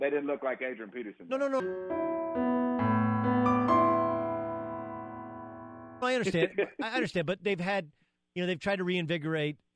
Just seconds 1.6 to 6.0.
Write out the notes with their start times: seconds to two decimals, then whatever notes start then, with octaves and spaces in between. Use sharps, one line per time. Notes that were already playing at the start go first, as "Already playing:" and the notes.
Already playing: F#3 G6
1.90 E4
2.35 B3
2.79 A2
3.24 B3
3.46 D6
3.68 E4 C6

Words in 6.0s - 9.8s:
I understand. I understand, but they've had, you know, they've tried to reinvigorate